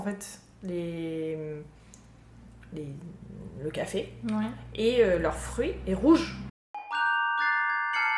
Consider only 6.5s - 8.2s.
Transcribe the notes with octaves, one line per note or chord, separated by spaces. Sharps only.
G#5
A#5 D6 F#6 G6 F7
D6 F#6 A6 C7
G#6
A5 F6 G#6 C7 C#7 F#7